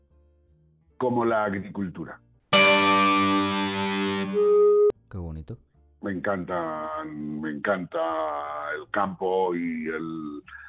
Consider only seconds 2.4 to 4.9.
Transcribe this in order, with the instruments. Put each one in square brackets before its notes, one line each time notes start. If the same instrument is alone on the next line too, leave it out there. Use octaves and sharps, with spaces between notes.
[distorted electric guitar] G2 [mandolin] D5
[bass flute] G#4